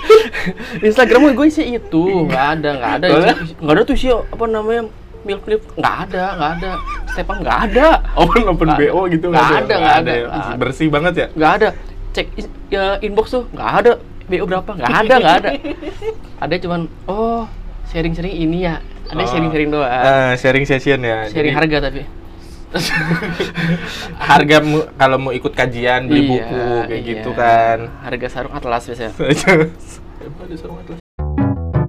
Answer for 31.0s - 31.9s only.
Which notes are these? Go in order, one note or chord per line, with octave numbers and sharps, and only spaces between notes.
D2
G2 B2 G3 C#4
E2
D2 B2 D3 F3